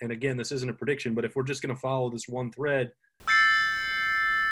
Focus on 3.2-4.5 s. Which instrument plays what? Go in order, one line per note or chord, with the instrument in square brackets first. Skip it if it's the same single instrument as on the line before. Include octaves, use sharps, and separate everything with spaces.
[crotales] E6 G6 A6 C7 C#7